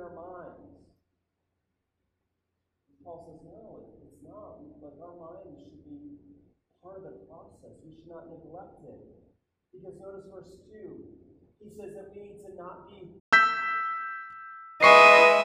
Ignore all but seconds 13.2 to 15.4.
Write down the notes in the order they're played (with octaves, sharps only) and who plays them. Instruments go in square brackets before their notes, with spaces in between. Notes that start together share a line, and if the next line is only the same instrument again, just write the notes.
[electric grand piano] E6 G6 B6
[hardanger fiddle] G#3 E5 [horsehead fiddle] B4 D#5 [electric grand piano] C#6 C7